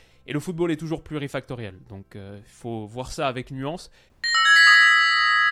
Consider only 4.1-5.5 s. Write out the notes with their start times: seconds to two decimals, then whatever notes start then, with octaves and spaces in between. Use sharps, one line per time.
4.24 A#6
4.35 E6
4.45 G#6
4.56 B6
4.67 D#6